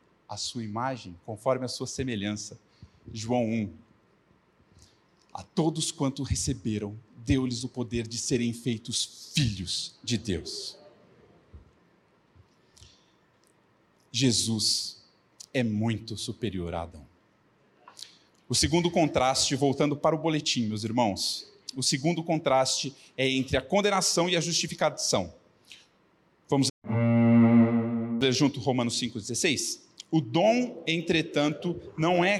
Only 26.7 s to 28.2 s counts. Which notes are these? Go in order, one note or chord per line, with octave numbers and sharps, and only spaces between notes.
A#2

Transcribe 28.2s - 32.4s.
ler junto Romanos 5,16? O dom, entretanto, não é